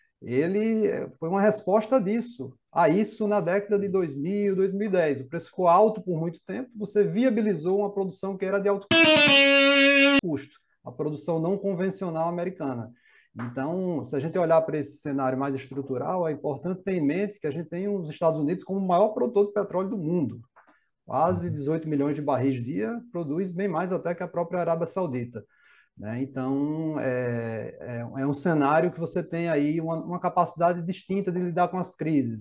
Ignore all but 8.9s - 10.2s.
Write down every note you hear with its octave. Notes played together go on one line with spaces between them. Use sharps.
E4
D#4
D4
C#4